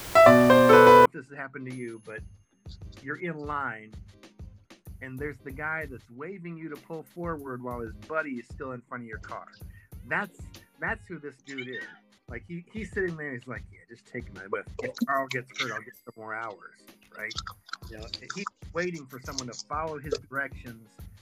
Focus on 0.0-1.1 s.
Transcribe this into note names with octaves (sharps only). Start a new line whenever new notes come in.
E5
B2 D5
C5
A4
B4
B4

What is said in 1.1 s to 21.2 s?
if this has happened to you, but you're in line, and there's the guy that's waving you to pull forward while his buddy is still in front of your car. That's that's who this dude is. Like he, he's sitting there, he's like, yeah, just take my but if Carl gets hurt, I'll get some more hours, right? You know, he's waiting for someone to follow his directions